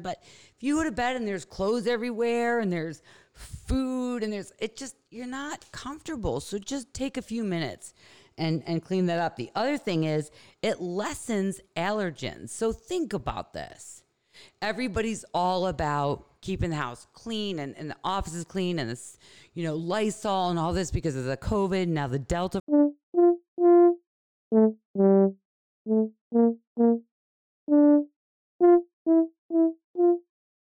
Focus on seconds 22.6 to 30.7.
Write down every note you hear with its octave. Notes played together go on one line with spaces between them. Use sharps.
D4
F4
F4
A3
G3
A3
A#3
A#3
D4
F4
E4
E4
F4